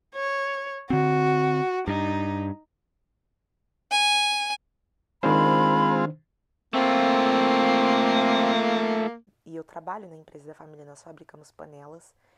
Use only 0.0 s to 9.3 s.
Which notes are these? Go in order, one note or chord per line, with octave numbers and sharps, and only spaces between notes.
C#5
D3 C4 F#4
G2 D#4
G#5
D#3 G#3 C4 D4 F4 C5 B5
A3 A#3 C4 F4